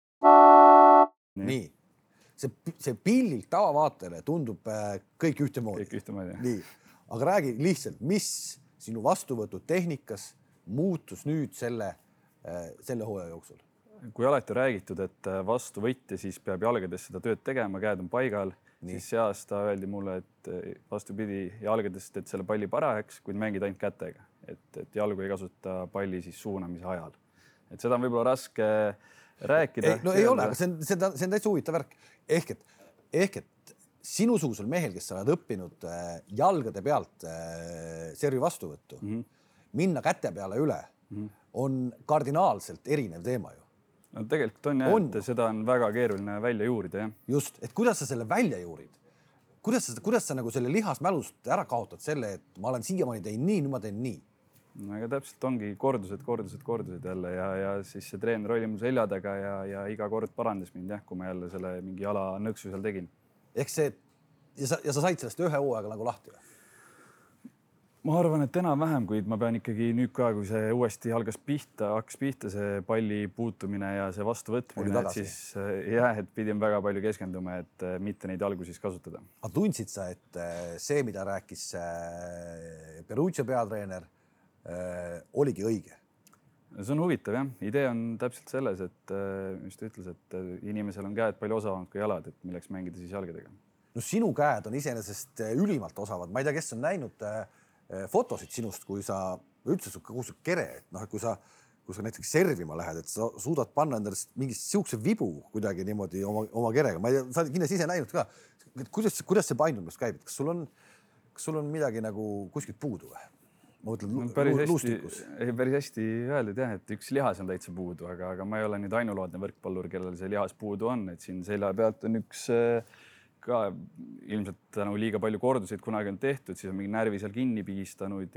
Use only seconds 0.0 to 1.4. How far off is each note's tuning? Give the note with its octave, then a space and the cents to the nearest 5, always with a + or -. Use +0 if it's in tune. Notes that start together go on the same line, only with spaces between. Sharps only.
D4 +0 F#4 +0 E5 +0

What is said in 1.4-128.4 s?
nii, see, see pillilt tavavaatajale tundub äh, kõik ühtemoodi. kõik ühtemoodi. nii, aga räägi lihtsalt, mis sinu vastuvõtutehnikas muutus nüüd selle, äh, selle hooaja jooksul? kui alati on räägitud, et vastuvõtja siis peab jalgades seda tööd tegema, käed on paigal siis see aasta öeldi mulle, et eh, vastupidi, jalgadest teed selle palli parajaks, kuid mängid ainult kätega, et, et jalgu ei kasuta palli siis suunamise ajal. et seda on võib-olla raske rääkida. no ei ole, aga see on, see on, see on täitsa huvitav värk. ehk et, ehk et sinusugusel mehel, kes sa oled õppinud äh, jalgade pealt äh, servi vastuvõttu mm, -hmm. Minna käte peale üle mm, on kardinaalselt erinev teema ju no tegelikult on jah, et seda on väga keeruline välja juurida, jah. just, et kuidas sa selle välja juurid? kuidas sa, kuidas sa nagu selle lihasmälust ära kaotad selle, et ma olen siiamaani teinud nii, nüüd ma teen nii? no aga täpselt ongi kordused, kordused, kordused jälle ja, ja siis see treener oli mu selja taga ja, ja iga kord parandas mind jah, kui ma jälle selle mingi jala nõksu seal tegin. ehk see ja sa, ja sa said sellest ühe hooaega nagu lahti või? Ma arvan, et enam-vähem, kuid ma pean ikkagi nüüd ka, kui see uuesti algas pihta, hakkas pihta see palli puutumine ja see vastuvõtmine, et siis jah, et pidin väga palju keskenduma, et mitte neid jalgu siis kasutada. aga tundsid sa, et see, mida rääkis Perugia peatreener, oligi õige? see on huvitav jah, idee on täpselt selles, et mis ta ütles, et inimesel on käed palju osavamad kui jalad, et milleks mängida siis jalgadega. no sinu käed on iseenesest ülimalt osavad, ma ei tea, kes on näinud äh, Eh, fotosid sinust, kui sa üldse kogu su kere, et noh, et kui sa, kui sa näiteks servima lähed, et sa suudad panna endale mingi siukse vibu kuidagi niimoodi oma, oma kerega, ma ei tea, sa oled kindlasti ise näinud ka. kuidas, kuidas see paindumine käib, et kas sul on, kas sul on midagi nagu kuskilt puudu või? ma mõtlen no, päris hästi, ei päris hästi öeldud jah, et üks lihas on täitsa puudu, aga, aga ma ei ole nüüd ainulaadne võrkpallur, kellel see lihas puudu on, et siin selja pealt on üks äh, ka ilmselt tänu liiga palju korduseid kunagi on tehtud, siis on mingi närvi seal kinni pigistanud